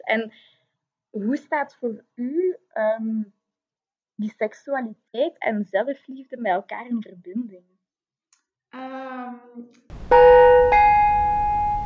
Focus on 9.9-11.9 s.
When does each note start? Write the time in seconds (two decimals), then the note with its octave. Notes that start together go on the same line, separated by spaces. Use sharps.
10.11 B4 G#5 A#5
10.72 G#5 C7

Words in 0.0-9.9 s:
En hoe staat voor u um, die seksualiteit en zelfliefde met elkaar in verbinding? Um,